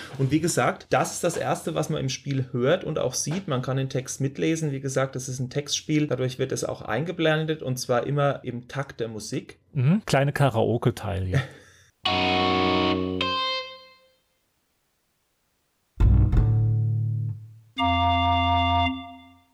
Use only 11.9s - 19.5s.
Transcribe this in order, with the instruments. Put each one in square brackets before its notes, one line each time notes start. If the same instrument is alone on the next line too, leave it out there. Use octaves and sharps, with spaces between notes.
[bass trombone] F#2 [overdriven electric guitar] D#4 F#4
[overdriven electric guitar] C5
[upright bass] B1 G2
A2 D3
[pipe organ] F2 F5 A#5 D6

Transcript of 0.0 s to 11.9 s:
Und wie gesagt, das ist das Erste, was man im Spiel hört und auch sieht. Man kann den Text mitlesen. Wie gesagt, das ist ein Textspiel, dadurch wird es auch eingeblendet und zwar immer im Takt der Musik. Mhm, kleine Karaoke-Teil, ja.